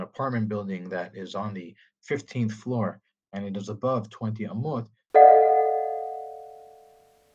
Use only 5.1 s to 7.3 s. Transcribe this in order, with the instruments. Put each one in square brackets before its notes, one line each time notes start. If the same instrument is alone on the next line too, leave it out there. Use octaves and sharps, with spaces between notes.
[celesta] A4 D5 D#5 F5 F#5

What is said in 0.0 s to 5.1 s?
apartment building that is on the 15th floor and it is above 20 amot,